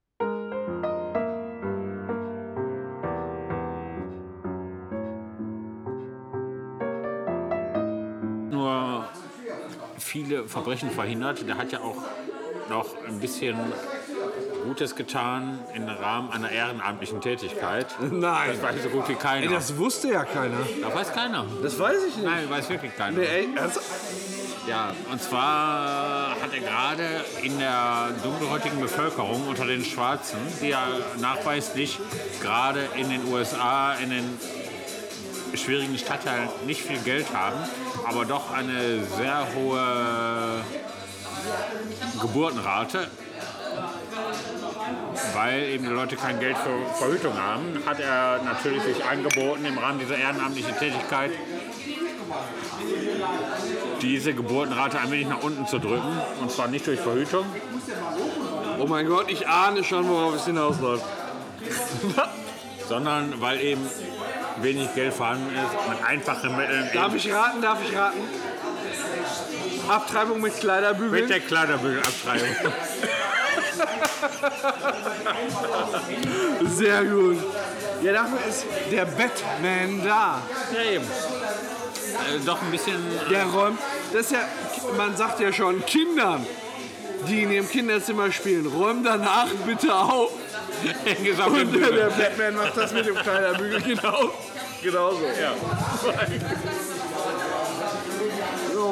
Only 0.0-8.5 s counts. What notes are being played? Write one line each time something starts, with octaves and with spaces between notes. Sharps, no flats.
G#3 A#4
C5
F2
D#5
A#3 E5
G2
A#3
C3
E2 D5
E2
F#2
F#2
A2 C#5
A2
C3
C3
A#3 C#5
D5
F2 E5
E5
A2 D#5
A2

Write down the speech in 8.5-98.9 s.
nur viele Verbrechen verhindert, der hat ja auch noch ein bisschen Gutes getan im Rahmen einer ehrenamtlichen Tätigkeit. Nein. Das weiß so gut wie keiner. Ey, das wusste ja keiner. das weiß keiner. Das weiß ich nicht. Nein, weiß wirklich keiner. Nee, ey, also, Ja, und zwar hat er gerade in der dunkelhäutigen Bevölkerung unter den Schwarzen, die ja nachweislich gerade in den USA, in den schwierigen Stadtteilen nicht viel Geld haben, aber doch eine sehr hohe Geburtenrate, weil eben die Leute kein Geld für Verhütung haben, hat er natürlich sich angeboten, im Rahmen dieser ehrenamtlichen Tätigkeit diese Geburtenrate ein wenig nach unten zu drücken. Und zwar nicht durch Verhütung, oh mein Gott, ich ahne schon, worauf es hinausläuft. sondern weil eben wenig Geld vorhanden ist, mit einfachen Mitteln. Darf ich raten, darf ich raten? Abtreibung mit Kleiderbügeln? mit der Kleiderbügelabtreibung. Sehr gut. Ja, dafür ist der Batman da. ja, eben. Äh, doch ein bisschen. Der räumt, das ist ja, man sagt ja schon Kindern, die in ihrem Kinderzimmer spielen, räum danach bitte auf. Äh, gesagt, Und der, der Batman macht das mit dem Kleiderbügel genau, genauso. ja. Oh